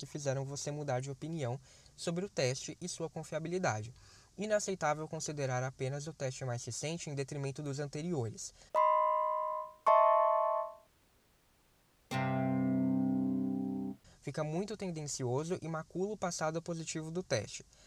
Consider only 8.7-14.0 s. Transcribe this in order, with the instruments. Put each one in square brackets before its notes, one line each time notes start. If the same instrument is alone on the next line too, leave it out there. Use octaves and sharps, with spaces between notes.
[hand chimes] D#5 B5 C6
D#5 E5 A5 C6 C#6
[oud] G2 C3 C4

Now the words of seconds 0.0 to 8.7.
que fizeram você mudar de opinião sobre o teste e sua confiabilidade. Inaceitável considerar apenas o teste mais recente em detrimento dos anteriores.